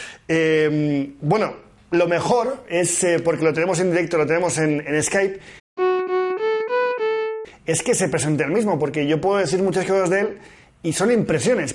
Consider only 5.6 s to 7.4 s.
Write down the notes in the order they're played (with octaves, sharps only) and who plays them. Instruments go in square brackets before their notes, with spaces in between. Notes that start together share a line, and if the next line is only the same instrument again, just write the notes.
[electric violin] F#4
F#4
A4
B4
A4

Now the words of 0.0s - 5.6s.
Eh, bueno, lo mejor es, eh, porque lo tenemos en directo, lo tenemos en, en Skype,